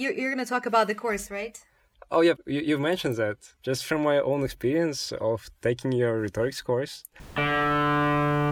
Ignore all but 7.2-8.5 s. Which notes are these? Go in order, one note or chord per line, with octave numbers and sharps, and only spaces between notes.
D3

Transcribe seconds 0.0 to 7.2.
You're, you're gonna talk about the course, right? Oh yeah, you, you mentioned that. Just from my own experience of taking your rhetorics course,